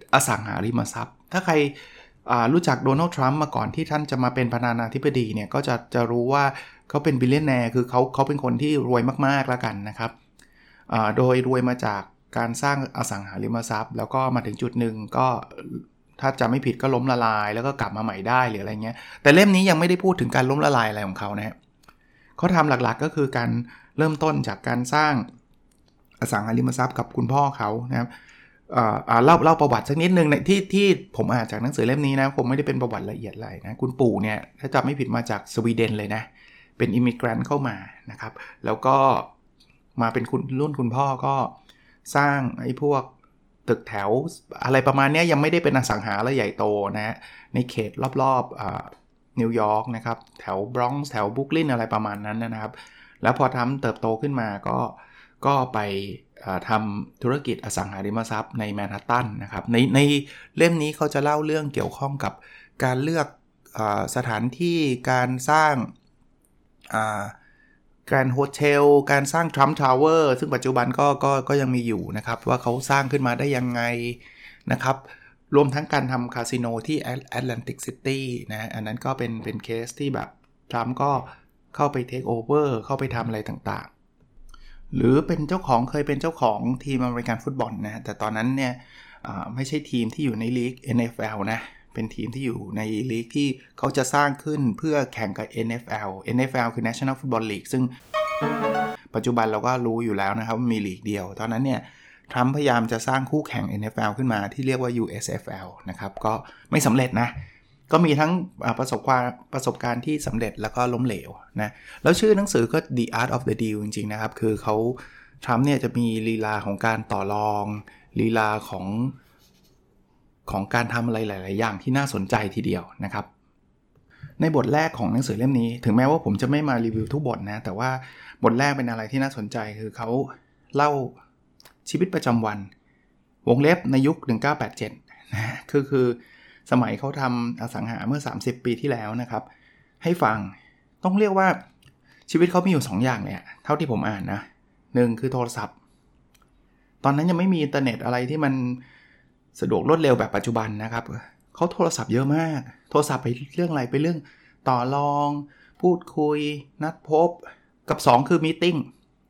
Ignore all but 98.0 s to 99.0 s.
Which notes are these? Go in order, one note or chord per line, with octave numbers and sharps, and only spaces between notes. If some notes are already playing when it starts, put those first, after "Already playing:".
D#5 C#6 D#6
C#7
D3 A#3 A4
A3 C#5
F#5